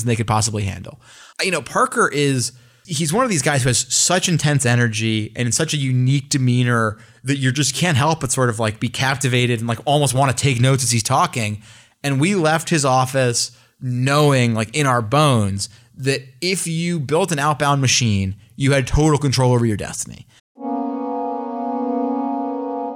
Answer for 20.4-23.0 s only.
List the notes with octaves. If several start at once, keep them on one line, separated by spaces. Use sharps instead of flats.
A#3 B3 C#4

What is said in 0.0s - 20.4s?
than they could possibly handle. You know, Parker is he's one of these guys who has such intense energy and such a unique demeanor that you just can't help but sort of like be captivated and like almost want to take notes as he's talking. And we left his office knowing like in our bones that if you built an outbound machine, you had total control over your destiny.